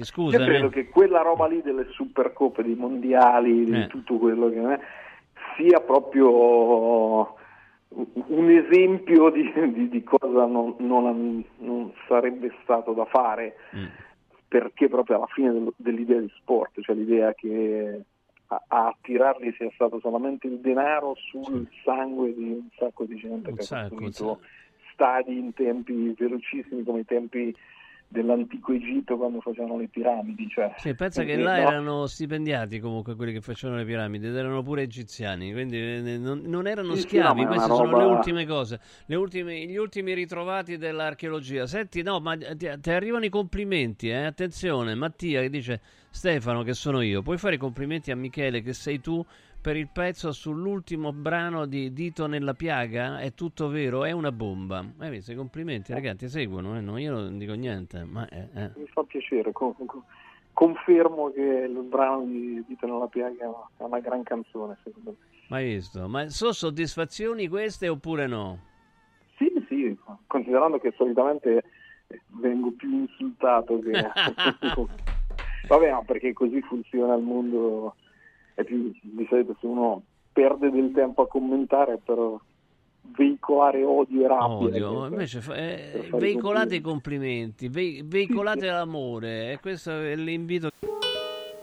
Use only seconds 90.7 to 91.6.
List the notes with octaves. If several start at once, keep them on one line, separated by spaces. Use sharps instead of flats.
G#4 A4
B4
D#5